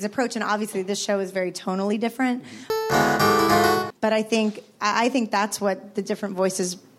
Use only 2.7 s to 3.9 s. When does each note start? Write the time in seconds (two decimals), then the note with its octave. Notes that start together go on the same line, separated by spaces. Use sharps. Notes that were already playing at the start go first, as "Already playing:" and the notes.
Already playing: A4
2.90 D2 C#3 E3 G#3 B3
3.20 G#2 E3 A3 G4
3.39 E4
3.49 G#2 E3 A3 F4
3.64 F#4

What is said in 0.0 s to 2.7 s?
approach. And obviously this show is very tonally different mm-hmm.